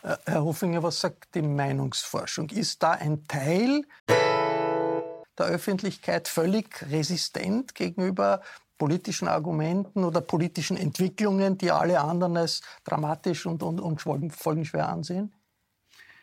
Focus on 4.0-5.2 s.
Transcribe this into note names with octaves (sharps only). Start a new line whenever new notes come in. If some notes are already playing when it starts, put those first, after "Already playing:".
C#3 E3 A4 B4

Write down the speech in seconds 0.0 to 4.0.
Äh, Herr Hofinger, was sagt die Meinungsforschung? Ist da ein Teil